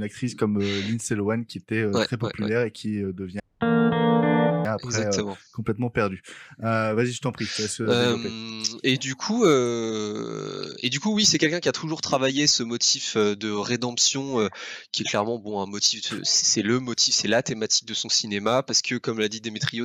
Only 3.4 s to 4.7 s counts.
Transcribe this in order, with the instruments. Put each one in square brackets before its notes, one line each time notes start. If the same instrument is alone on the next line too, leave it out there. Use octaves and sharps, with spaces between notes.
[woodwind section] D3 E3 [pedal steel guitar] A#3
[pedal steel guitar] A#3
D4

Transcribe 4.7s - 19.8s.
après complètement perdue. Euh, vas-y, je t'en prie. et du coup, euh, et du coup, oui, c'est quelqu'un qui a toujours travaillé ce motif de rédemption, qui est clairement bon un motif. c'est le motif, c'est la thématique de son cinéma, parce que comme l'a dit Demetrio,